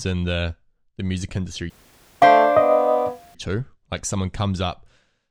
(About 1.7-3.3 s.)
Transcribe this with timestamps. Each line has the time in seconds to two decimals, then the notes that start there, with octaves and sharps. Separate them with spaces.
2.22 A3 D4 C5 F5
2.57 B3 D#5